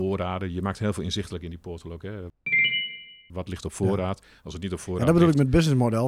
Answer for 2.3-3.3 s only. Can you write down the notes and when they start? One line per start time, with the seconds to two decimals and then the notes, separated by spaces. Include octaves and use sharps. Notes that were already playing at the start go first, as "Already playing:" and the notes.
2.46 D7
2.52 C7
2.58 D7
2.64 F#7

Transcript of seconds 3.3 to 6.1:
Wat ligt op voorraad? Als het niet op Ja, voorraad dat bedoel ik met businessmodel.